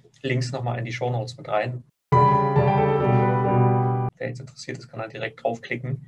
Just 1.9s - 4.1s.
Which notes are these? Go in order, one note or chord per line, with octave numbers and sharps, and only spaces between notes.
C#3 G3 B5
C#3 G3 A5
G5
A4
A4
B2 G3
B4
B2 G3